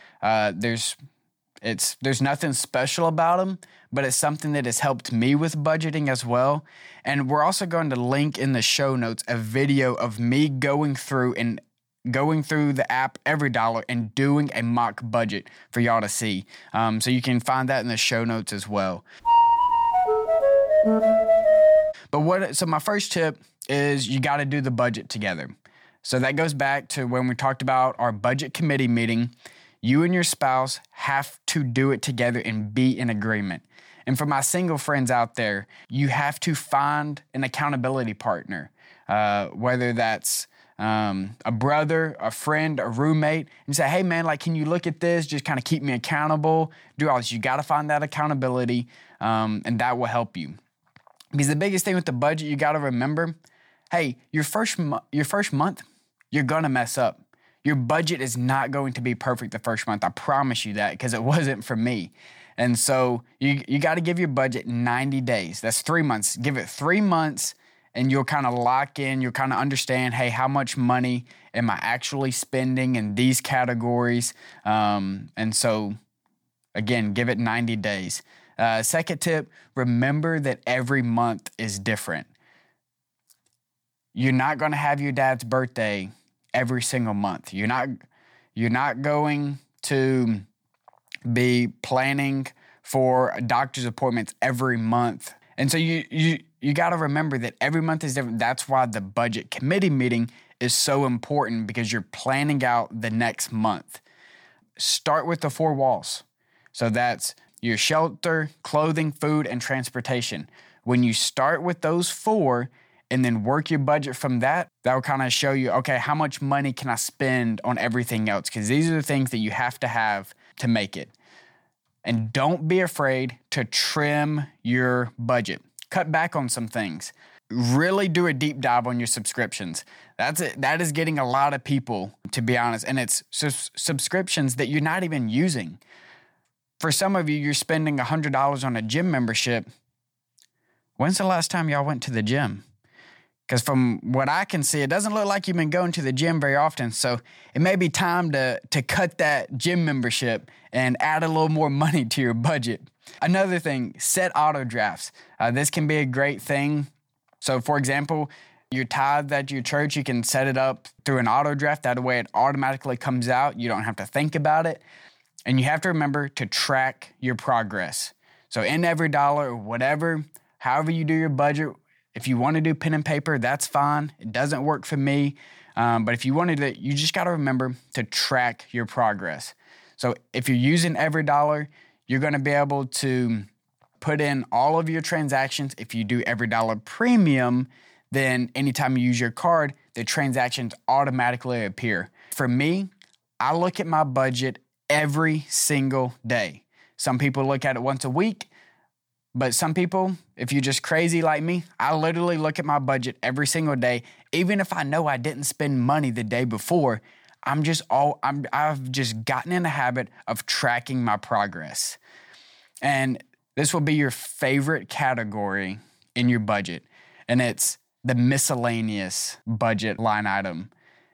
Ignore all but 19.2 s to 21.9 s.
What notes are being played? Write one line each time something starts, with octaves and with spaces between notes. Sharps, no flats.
A#5
B5
A#5
F#5
A4
E5
C#5
D#5
A3
E5
E5
D#5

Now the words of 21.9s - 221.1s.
But what so my first tip is you got to do the budget together. So that goes back to when we talked about our budget committee meeting. You and your spouse have to do it together and be in agreement. And for my single friends out there, you have to find an accountability partner, uh, whether that's um, a brother, a friend, a roommate, and say, hey man, like, can you look at this? Just kind of keep me accountable. Do all this. You got to find that accountability, um, and that will help you. Because the biggest thing with the budget, you got to remember, hey, your first mo- your first month, you're gonna mess up. Your budget is not going to be perfect the first month. I promise you that because it wasn't for me. And so you you got to give your budget 90 days. That's three months. Give it three months and you'll kind of lock in, you'll kind of understand, hey, how much money am I actually spending in these categories? Um, and so, again, give it 90 days. Uh, second tip remember that every month is different. You're not going to have your dad's birthday every single month. You're not, you're not going to be planning for doctor's appointments every month. And so you, you, you got to remember that every month is different. That's why the budget committee meeting is so important because you're planning out the next month. Start with the four walls. So that's your shelter, clothing, food, and transportation. When you start with those four and then work your budget from that, that will kind of show you, okay, how much money can I spend on everything else? Because these are the things that you have to have to make it. And don't be afraid to trim your budget cut back on some things. Really do a deep dive on your subscriptions. That's it. That is getting a lot of people, to be honest, and it's subscriptions that you're not even using. For some of you, you're spending $100 on a gym membership. When's the last time y'all went to the gym? Because from what I can see, it doesn't look like you've been going to the gym very often. So it may be time to, to cut that gym membership and add a little more money to your budget. Another thing, set auto drafts. Uh, this can be a great thing. So, for example, your tithe at your church, you can set it up through an auto draft. That way it automatically comes out. You don't have to think about it. And you have to remember to track your progress. So, in every dollar or whatever, however you do your budget, if you want to do pen and paper, that's fine. It doesn't work for me. Um, but if you wanted to, you just got to remember to track your progress. So if you're using every dollar, you're going to be able to put in all of your transactions. If you do every dollar premium, then anytime you use your card, the transactions automatically appear. For me, I look at my budget every single day. Some people look at it once a week. But some people, if you're just crazy like me, I literally look at my budget every single day, even if I know I didn't spend money the day before. I'm just all I'm I've just gotten in the habit of tracking my progress. And this will be your favorite category in your budget. And it's the miscellaneous budget line item.